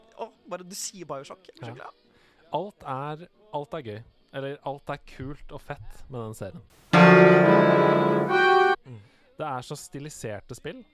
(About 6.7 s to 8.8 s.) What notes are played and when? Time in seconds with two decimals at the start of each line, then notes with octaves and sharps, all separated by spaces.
6.93 F#2 D3 F3 F4 F#4
7.43 G#3 E4
8.28 F#4 G4 G5